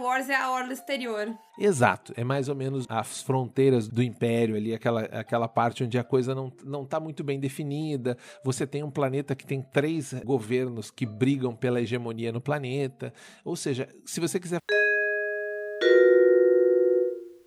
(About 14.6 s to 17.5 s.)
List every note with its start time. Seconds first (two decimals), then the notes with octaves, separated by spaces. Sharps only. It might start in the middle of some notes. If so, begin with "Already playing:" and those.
14.69 G#4 D#5
15.81 F4 F#4 A#4 B4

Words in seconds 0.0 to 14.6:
Wars é a orla exterior. Exato. É mais ou menos as fronteiras do Império ali, aquela, aquela parte onde a coisa não, não tá muito bem definida. Você tem um planeta que tem três governos que brigam pela hegemonia no planeta. Ou seja, se você quiser